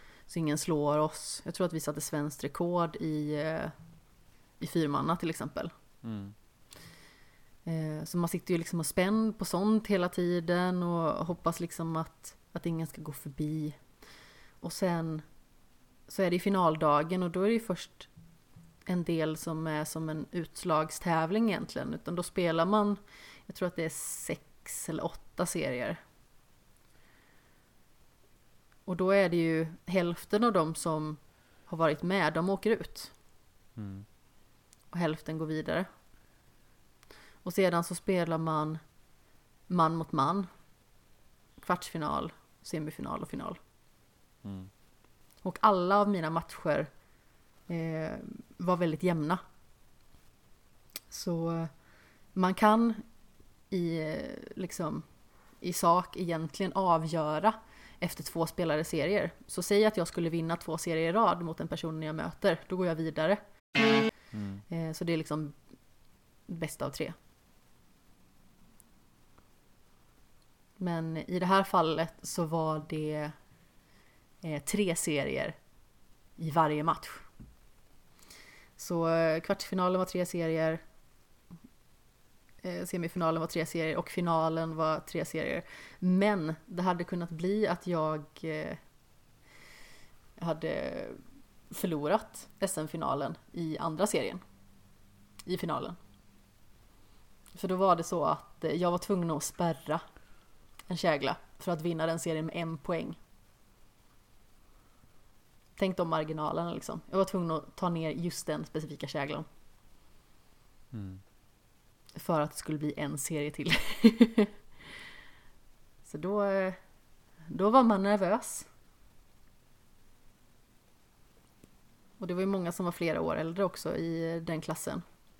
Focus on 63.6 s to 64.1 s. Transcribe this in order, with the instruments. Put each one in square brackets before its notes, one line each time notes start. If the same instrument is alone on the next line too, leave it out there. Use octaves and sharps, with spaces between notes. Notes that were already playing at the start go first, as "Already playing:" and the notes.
[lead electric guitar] C#3 [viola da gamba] A3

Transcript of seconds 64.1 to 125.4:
Mm. Eh, så det är liksom bästa av tre. Men i det här fallet så var det eh, tre serier i varje match. Så eh, kvartsfinalen var tre serier, semifinalen var tre serier och finalen var tre serier. Men det hade kunnat bli att jag hade förlorat SM-finalen i andra serien. I finalen. För då var det så att eh, jag var tvungen att spärra en kägla för att vinna den serien med en poäng. Tänk de marginalerna liksom. Jag var tvungen att ta ner just den specifika käglan. Mm. För att det skulle bli en serie till. Så då, eh, då var man nervös. Och det var ju många som var flera år äldre också i den klassen.